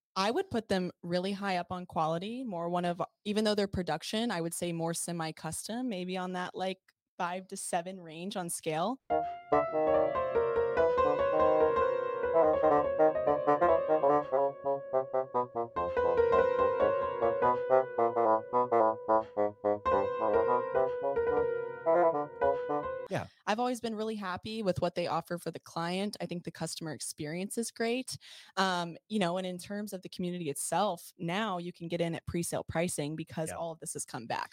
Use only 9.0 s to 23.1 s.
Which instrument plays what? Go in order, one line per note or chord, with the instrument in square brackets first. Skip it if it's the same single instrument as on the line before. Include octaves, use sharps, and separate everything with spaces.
[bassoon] D#3 [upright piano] F5
[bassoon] D3 [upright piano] E5
[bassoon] D#3
[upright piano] C#5
D5
C5
A#4
A#4
[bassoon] E3 [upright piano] B4
[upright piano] C5
[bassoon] D3
[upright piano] C#5
[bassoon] D#3
[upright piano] C5
A#4
C5
B4
B4
[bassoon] E3
[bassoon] D#3 [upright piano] C5
[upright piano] C#5
[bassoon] D#3 [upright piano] C5
[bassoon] D3
[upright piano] C5
C#5
[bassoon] D#3
[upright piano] D#5
[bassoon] D3 [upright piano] D5
[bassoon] D3
[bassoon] F3 [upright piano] C5
[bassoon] E3 [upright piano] C#5
[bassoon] D#3
C#3
D3
C3
C#3
C#3
C3
C3
B2
A#2
[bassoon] F2 [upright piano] C5
[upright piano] B4
[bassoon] F2
[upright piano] A#4
[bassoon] F#2 [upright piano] C5
[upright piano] B4
[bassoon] G2 [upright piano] C5
[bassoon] G#2 [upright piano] C#5
[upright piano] C5
[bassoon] A#2 [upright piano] C#5
[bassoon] B2 [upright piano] B4
[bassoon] C3
A#2
A#2
A2
B2
A#2
A2
A2
G#2
G#2
[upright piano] C5
[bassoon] G2 [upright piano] B4
[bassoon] A2
G#2
[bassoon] A2 [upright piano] A#4
[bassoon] B2
[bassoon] C3 [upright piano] B4
[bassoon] C#3
[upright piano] A#4
[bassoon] D3 [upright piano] B4
[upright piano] A#4
[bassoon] E3
F3
E3
D3
[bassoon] C#3 [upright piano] B4
[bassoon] D3
[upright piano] C5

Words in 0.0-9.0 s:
I would put them really high up on quality, more one of even though they're production, I would say more semi-custom, maybe on that like five to seven range on scale.